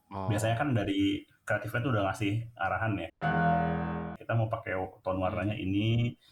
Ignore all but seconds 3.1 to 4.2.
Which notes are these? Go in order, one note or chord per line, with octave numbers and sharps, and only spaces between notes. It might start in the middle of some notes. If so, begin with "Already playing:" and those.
E1 E2 F5 F#5 F#6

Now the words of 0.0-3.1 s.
Oh. Biasanya kan dari kreatifnya tuh udah ngasih arahan ya.